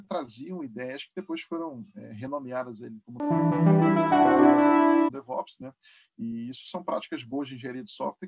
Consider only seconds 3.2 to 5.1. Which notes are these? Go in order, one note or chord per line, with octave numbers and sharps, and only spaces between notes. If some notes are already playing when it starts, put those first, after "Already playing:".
Already playing: D4
E3
E3
G3
E4
E4
D4 F#4
C4 F#4
D4 E4
E4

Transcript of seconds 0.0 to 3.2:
traziam ideias que depois foram é, renomeadas ele como